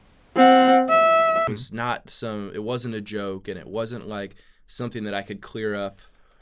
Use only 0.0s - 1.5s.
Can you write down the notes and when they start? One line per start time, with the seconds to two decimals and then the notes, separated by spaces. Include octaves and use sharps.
0.36 C4 F#5
0.89 E5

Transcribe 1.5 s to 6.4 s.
was not some it wasn't a joke and it wasn't like something that I could clear up